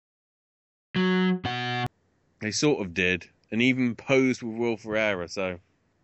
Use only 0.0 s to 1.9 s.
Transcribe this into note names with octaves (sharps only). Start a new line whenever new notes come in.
F#3
B2 F#5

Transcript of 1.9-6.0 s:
They sort of did, and even posed with Will Ferrara, so